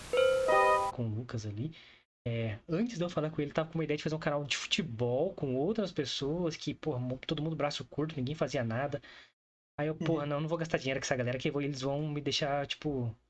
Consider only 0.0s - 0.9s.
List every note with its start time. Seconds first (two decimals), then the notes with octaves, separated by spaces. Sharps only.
0.13 B4 C5
0.48 G4 D#5 B5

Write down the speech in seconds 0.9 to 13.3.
com o Lucas ali, é, antes de eu falar com ele, tava com uma ideia de fazer um canal de futebol com outras pessoas que, pô, todo mundo braço curto, ninguém fazia nada. Aí eu, porra, uhum. não, não vou gastar dinheiro com essa galera que eles vão me deixar, tipo,